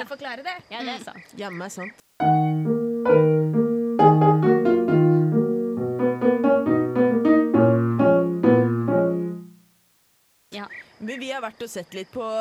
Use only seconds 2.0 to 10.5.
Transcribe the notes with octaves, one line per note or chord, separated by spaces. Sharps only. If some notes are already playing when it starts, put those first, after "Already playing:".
D#3 F#5
A#3
B4
D#3 A#4
A#3
D#3 G#4
G#4
F#3 A#3 F#4
F4
D#3 F4
F#3 A#3
B2
B3
A#3 B3
C#4
B2 D#4
B3
A#3
D#4
A#2 C#4
F3 G#3 C#4
A#2 B3
F3 G#3 C#4